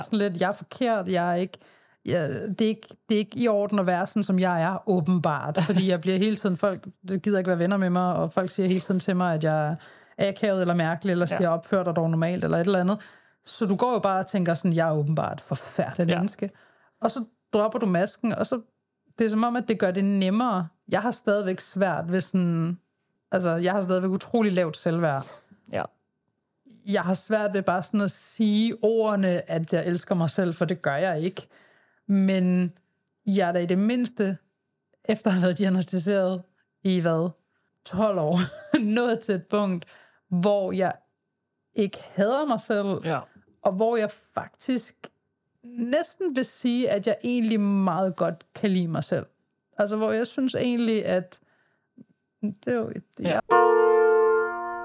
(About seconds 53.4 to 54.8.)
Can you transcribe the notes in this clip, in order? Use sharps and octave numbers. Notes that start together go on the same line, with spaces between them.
A#3 F4 A4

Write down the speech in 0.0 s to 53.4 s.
sådan lidt, jeg er forkert, jeg er ikke, jeg, det, er ikke, det er ikke i orden at være sådan, som jeg er, åbenbart. Fordi jeg bliver hele tiden, folk gider ikke være venner med mig, og folk siger hele tiden til mig, at jeg er akavet eller mærkelig, eller siger, Ja. ja. opfører dig dog normalt, eller et eller andet. Så du går jo bare og tænker sådan, jeg er åbenbart forfærdelig Ja. menneske. Og så dropper du masken, og så det er som om, at det gør det nemmere. Jeg har stadigvæk svært ved sådan... Altså, jeg har stadigvæk utrolig lavt selvværd. Ja. Jeg har svært ved bare sådan at sige ordene, at jeg elsker mig selv, for det gør jeg ikke. Men jeg er da i det mindste, efter at have været diagnostiseret i hvad? 12 år, nået til et punkt, hvor jeg ikke hader mig selv, ja. Og hvor jeg faktisk næsten vil sige, at jeg egentlig meget godt kan lide mig selv. Altså, hvor jeg synes egentlig, at det er det, Ja.